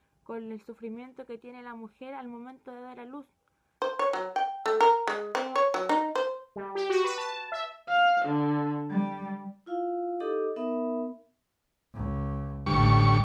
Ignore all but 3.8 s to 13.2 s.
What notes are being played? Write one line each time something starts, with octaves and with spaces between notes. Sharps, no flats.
C5
C#5
F#3
G5
A3
A#4
G#3
C4
C#5
F#3
D#4
C5
G3
G4
F#4
B4
A5
E5
F5
D3
G3
E4 F4 F5
D#4 G4 A4 D#5 D6
B3 D#4 A#4 E5 B5
C#2
A1 D2 A2 G3 C#6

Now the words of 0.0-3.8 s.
con el sufrimiento que tiene la mujer al momento de dar a luz,